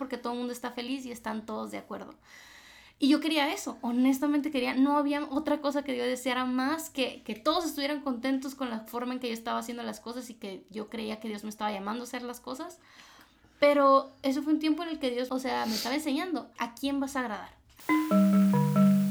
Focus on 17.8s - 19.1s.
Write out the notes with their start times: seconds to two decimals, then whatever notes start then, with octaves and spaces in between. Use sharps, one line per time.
17.89 D#4
18.11 G3
18.33 G3
18.53 D3
18.76 G3